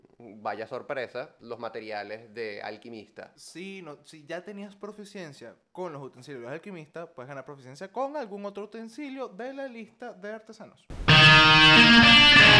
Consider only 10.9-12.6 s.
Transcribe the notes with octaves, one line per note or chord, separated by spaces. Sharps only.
D#3
A#3
D4
G#3 D4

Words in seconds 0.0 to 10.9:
vaya sorpresa, los materiales de alquimista. Si, no, si ya tenías proficiencia con los utensilios de alquimista, puedes ganar proficiencia con algún otro utensilio de la lista de artesanos.